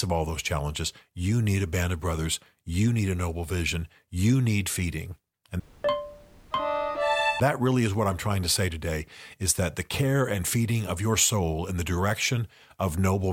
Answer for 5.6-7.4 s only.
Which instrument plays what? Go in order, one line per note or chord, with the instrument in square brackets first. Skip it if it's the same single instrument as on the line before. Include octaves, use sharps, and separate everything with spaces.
[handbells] D5 C6
[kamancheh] D4 D#5 [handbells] C6
[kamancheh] D5 E5 [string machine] A5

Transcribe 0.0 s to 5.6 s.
of all those challenges. You need a band of brothers. You need a noble vision. You need feeding. And